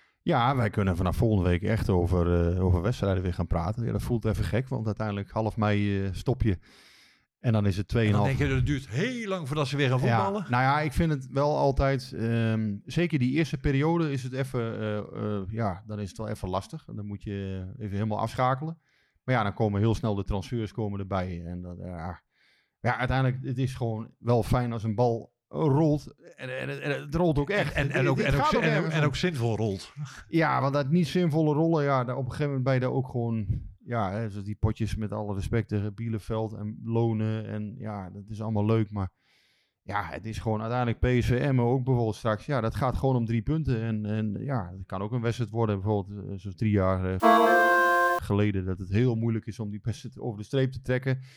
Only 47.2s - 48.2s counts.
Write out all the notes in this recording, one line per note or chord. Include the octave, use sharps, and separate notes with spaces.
A3 A#3 E4
F4 C5